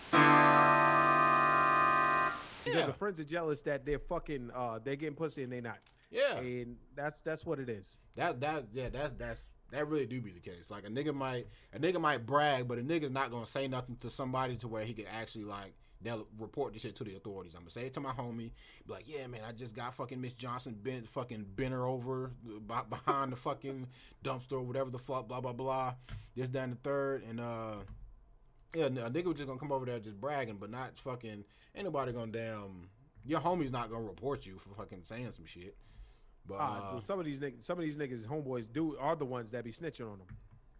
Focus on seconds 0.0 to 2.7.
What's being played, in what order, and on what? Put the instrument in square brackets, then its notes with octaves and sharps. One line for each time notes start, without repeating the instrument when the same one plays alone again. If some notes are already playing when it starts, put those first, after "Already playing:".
[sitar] D3 B3 E4 [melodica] F4 G4 D#5